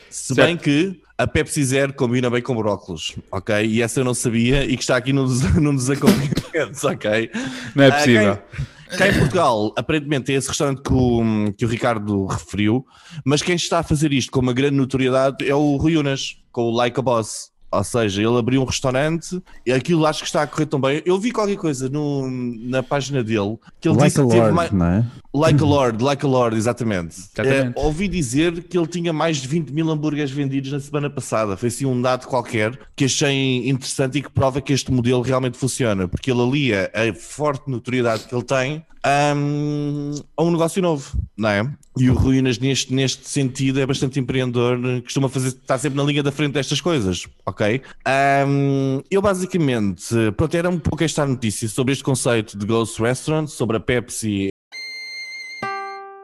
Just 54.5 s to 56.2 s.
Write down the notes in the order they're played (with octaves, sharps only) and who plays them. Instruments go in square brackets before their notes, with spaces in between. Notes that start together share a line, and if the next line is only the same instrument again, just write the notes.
[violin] C7
[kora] G4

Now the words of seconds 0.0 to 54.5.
Se Certo. bem que a Pepsi Zero combina bem com brócolos, ok? E essa eu não sabia e que está aqui num dos, num dos acompanhamentos, ok? Não é Ah, possível. quem- Cá em Portugal, aparentemente é esse restaurante que o, que o Ricardo referiu, mas quem está a fazer isto com uma grande notoriedade é o Rui Unas, com o Like a Boss. Ou seja, ele abriu um restaurante e aquilo acho que está a correr tão bem. Eu vi qualquer coisa no, na página dele que ele Like disse que teve Lord, mais. não é? Like a Lord, like a Lord, exatamente. Exatamente. Eh, ouvi dizer que ele tinha mais de 20 mil hambúrgueres vendidos na semana passada. Foi assim um dado qualquer que achei interessante e que prova que este modelo realmente funciona, porque ele alia a forte notoriedade que ele tem hum, a um negócio novo, não é? E o Ruínas, neste, neste sentido, é bastante empreendedor, costuma fazer, está sempre na linha da frente destas coisas, ok? Hum, eu basicamente, pronto, era um pouco esta notícia sobre este conceito de Ghost Restaurant, sobre a Pepsi,